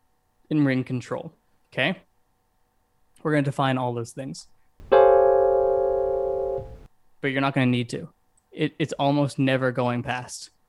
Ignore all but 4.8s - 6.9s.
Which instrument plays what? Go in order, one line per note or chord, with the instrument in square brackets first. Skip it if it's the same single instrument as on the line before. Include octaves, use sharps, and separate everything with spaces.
[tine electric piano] G4 A4 C5 C#5 F5 G#5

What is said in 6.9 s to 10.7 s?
but you're not going to need to. It, it's almost never going past